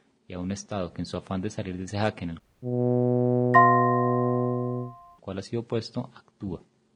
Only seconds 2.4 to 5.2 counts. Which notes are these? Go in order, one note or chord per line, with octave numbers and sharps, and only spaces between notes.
B2
F5 C6 A#6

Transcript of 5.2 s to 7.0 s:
cual ha sido puesto actúa.